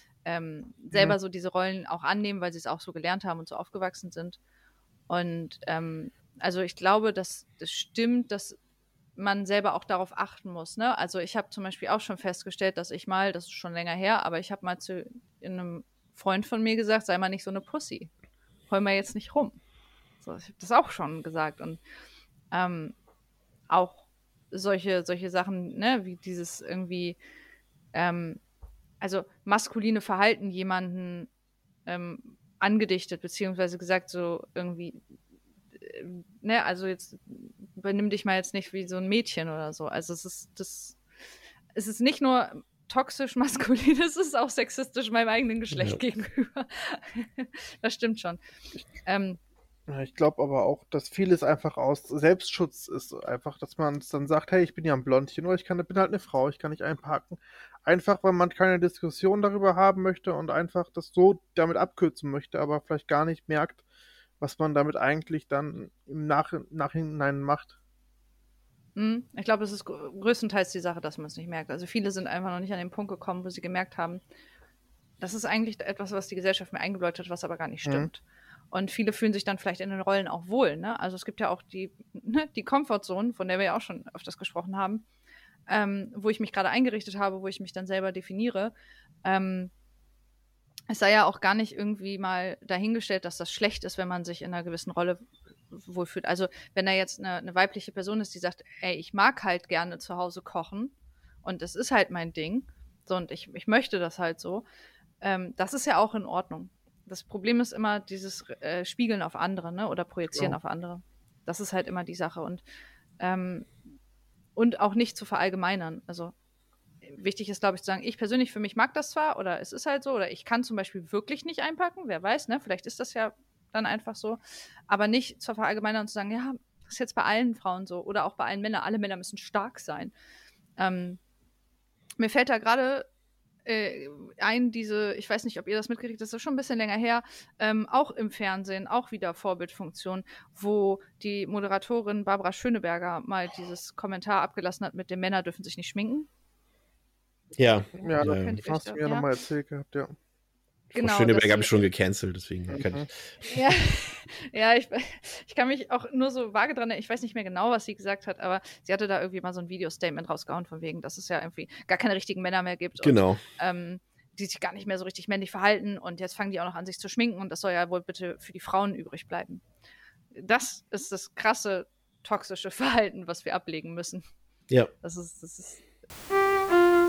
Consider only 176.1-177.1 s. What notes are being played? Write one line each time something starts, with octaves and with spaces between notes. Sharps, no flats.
G4
F4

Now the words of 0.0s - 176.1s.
ähm, selber mhm. so diese Rollen auch annehmen, weil sie es auch so gelernt haben und so aufgewachsen sind. Und ähm, also ich glaube, dass das stimmt, dass man selber auch darauf achten muss. Ne? Also ich habe zum Beispiel auch schon festgestellt, dass ich mal, das ist schon länger her, aber ich habe mal zu einem Freund von mir gesagt, sei mal nicht so eine Pussy. Heul mal jetzt nicht rum. So, ich habe das auch schon gesagt. Und ähm, auch solche, solche Sachen, ne, wie dieses irgendwie, ähm, also maskuline Verhalten jemanden ähm, angedichtet, beziehungsweise gesagt, so irgendwie, ne, also jetzt benimm dich mal jetzt nicht wie so ein Mädchen oder so. Also es ist das, es ist nicht nur toxisch maskulin, es ist auch sexistisch meinem eigenen Geschlecht ja. gegenüber. das stimmt schon. Ähm, ich glaube aber auch, dass vieles einfach aus Selbstschutz ist. Einfach, dass man dann sagt, hey, ich bin ja ein Blondchen oder ich kann, bin halt eine Frau, ich kann nicht einparken. Einfach, weil man keine Diskussion darüber haben möchte und einfach das so damit abkürzen möchte, aber vielleicht gar nicht merkt, was man damit eigentlich dann im Nach Nachhinein macht. Hm, ich glaube, es ist größtenteils die Sache, dass man es nicht merkt. Also viele sind einfach noch nicht an den Punkt gekommen, wo sie gemerkt haben, das ist eigentlich etwas, was die Gesellschaft mir eingebläut hat, was aber gar nicht mhm. stimmt. Mhm. Und viele fühlen sich dann vielleicht in den Rollen auch wohl. Ne? Also es gibt ja auch die, ne, die Comfortzone, von der wir ja auch schon öfters gesprochen haben, ähm, wo ich mich gerade eingerichtet habe, wo ich mich dann selber definiere. Ähm, es sei ja auch gar nicht irgendwie mal dahingestellt, dass das schlecht ist, wenn man sich in einer gewissen Rolle wohlfühlt. Also wenn da jetzt eine, eine weibliche Person ist, die sagt, ey, ich mag halt gerne zu Hause kochen und es ist halt mein Ding, so und ich, ich möchte das halt so, ähm, das ist ja auch in Ordnung. Das Problem ist immer dieses äh, Spiegeln auf andere, ne? Oder Projizieren ja. auf andere. Das ist halt immer die Sache. Und, ähm, und auch nicht zu verallgemeinern. Also wichtig ist, glaube ich, zu sagen, ich persönlich für mich mag das zwar oder es ist halt so, oder ich kann zum Beispiel wirklich nicht einpacken, wer weiß, ne? Vielleicht ist das ja dann einfach so. Aber nicht zu verallgemeinern und zu sagen, ja, das ist jetzt bei allen Frauen so oder auch bei allen Männern. Alle Männer müssen stark sein. Ähm, mir fällt da gerade äh, ein, diese, ich weiß nicht, ob ihr das mitgekriegt, das ist schon ein bisschen länger her, ähm, auch im Fernsehen, auch wieder Vorbildfunktion, wo die Moderatorin Barbara Schöneberger mal dieses Kommentar abgelassen hat mit den Männer dürfen sich nicht schminken. Ja, ja, ja. das hast du mir ja. nochmal erzählt gehabt, ja. Genau, Frau Schöneberg habe ich schon gecancelt, deswegen mhm. kann ich. Ja, ja ich, ich kann mich auch nur so vage dran erinnern, ich weiß nicht mehr genau, was sie gesagt hat, aber sie hatte da irgendwie mal so ein Video-Statement rausgehauen, von wegen, dass es ja irgendwie gar keine richtigen Männer mehr gibt. Genau. Und, ähm, die sich gar nicht mehr so richtig männlich verhalten und jetzt fangen die auch noch an, sich zu schminken und das soll ja wohl bitte für die Frauen übrig bleiben. Das ist das krasse, toxische Verhalten, was wir ablegen müssen. Ja. Das ist, das ist